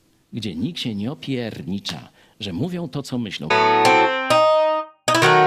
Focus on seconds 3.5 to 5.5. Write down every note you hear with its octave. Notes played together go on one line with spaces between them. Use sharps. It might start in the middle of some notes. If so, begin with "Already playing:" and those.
Already playing: A2 F#3 A3 B3
C4
D#4
D#4
E4
D#3 F#3 A3 F#4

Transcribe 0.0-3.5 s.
gdzie nikt się nie opiernicza, że mówią to, co myślą.